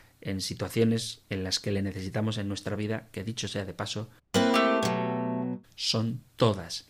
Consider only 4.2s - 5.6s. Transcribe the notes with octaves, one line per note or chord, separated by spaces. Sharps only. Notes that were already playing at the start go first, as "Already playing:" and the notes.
A#3 C4 E4 B4
A3 G4
B2 F#3